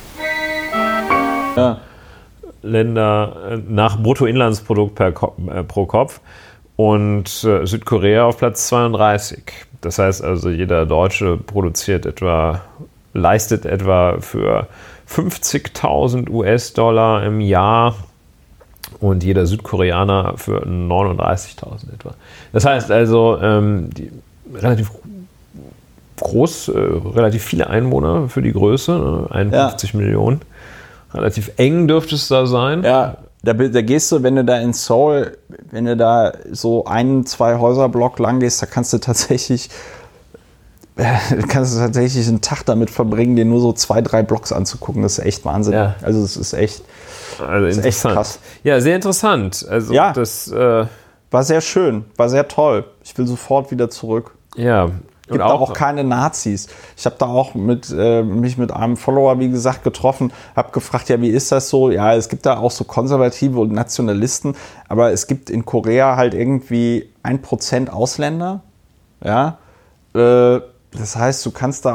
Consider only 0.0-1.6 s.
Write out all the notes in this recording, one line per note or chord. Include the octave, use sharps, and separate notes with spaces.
D#4 B6 C#7
A3 D#4 G4 E5
A#3 C#4 C#6 C#7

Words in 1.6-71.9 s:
Ja. Länder nach Bruttoinlandsprodukt per pro Kopf und Südkorea auf Platz 32. Das heißt also, jeder Deutsche produziert etwa, leistet etwa für 50.000 US-Dollar im Jahr und jeder Südkoreaner für 39.000 etwa. Das heißt also, ähm, relativ groß, äh, relativ viele Einwohner für die Größe, ne? 51 Millionen. Relativ eng dürfte es da sein. Ja, da, da gehst du, wenn du da in Seoul, wenn du da so einen, zwei Häuserblock lang gehst, da kannst du tatsächlich, kannst du tatsächlich einen Tag damit verbringen, dir nur so zwei, drei Blocks anzugucken. Das ist echt Wahnsinn. Ja. Also es ist echt, Also ist echt krass. Ja, sehr interessant. Also Ja. das, äh, war sehr schön, war sehr toll. Ich will sofort wieder zurück. ja. Gibt da auch keine Nazis. Ich habe da auch mit, äh, mich mit einem Follower, wie gesagt, getroffen, habe gefragt, ja, wie ist das so? Ja, es gibt da auch so Konservative und Nationalisten, aber es gibt in Korea halt irgendwie ein Prozent Ausländer. Ja, äh, das heißt, du kannst da